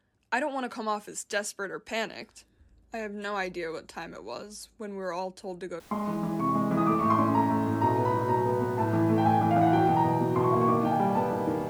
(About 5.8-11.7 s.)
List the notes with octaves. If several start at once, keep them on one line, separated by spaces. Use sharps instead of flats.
G#3 C6
E3
E3
C3 C#6
G#3
E3
D#6
A3 D6
A2 C#6
C6
C#4
A3 A#5
A3
A2
B2 A#5
B3
B5
F#3
B2 A#5
B3
B3
A2 A5
E3
A3
G5
A2 G#5
E3
F5
E3
F#5
F#3 G5
B2
A#5
B2
B2
B2 C6
C#6
A#3
C#6
D#3 D6
D#3 G5
G#5
G3
B3 A5
D#3
D#3